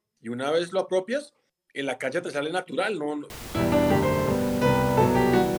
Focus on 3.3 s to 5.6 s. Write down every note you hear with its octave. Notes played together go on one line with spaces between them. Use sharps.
E2 B2 G3 E4
D4
F#2 D3 A3 G4
C5
B2 G3 B3
C2 C3 G3 B3 B4
C2 B2 F#3 B3 A4
G4
E3 G3 F#4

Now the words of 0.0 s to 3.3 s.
Y una vez lo apropias, en la cancha te sale natural, ¿no?